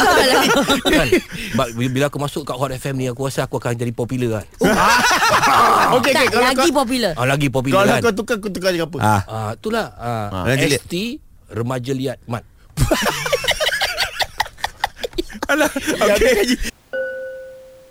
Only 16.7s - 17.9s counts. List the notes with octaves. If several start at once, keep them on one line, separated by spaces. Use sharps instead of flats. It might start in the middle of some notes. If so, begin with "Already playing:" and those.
C5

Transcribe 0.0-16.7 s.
lah. kan? But bila aku masuk kat Hot FM ni aku rasa aku akan jadi popular kan. Okey tak, okey kalau lagi kau popular. Ah lagi popular Kalau kan. kau tukar Kau tukar jadi apa Ah. Ah itulah ah, liat. ST remaja liat mat. Alah, Okey